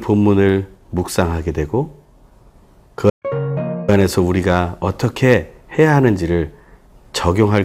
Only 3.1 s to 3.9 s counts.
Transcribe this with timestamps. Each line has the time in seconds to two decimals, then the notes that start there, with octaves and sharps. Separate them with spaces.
3.25 C#5
3.32 C#3 A#4
3.57 F3 A#3 D#5